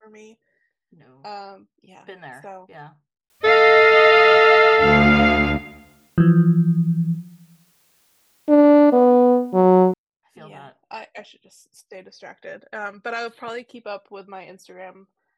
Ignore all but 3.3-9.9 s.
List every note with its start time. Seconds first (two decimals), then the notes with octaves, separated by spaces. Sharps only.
3.44 A4 D#5 F5
4.81 D2 F5
6.18 E3 F3
8.49 D4
8.92 B3
9.53 F#3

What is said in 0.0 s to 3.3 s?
for me. no, Um, yeah, been there. So yeah,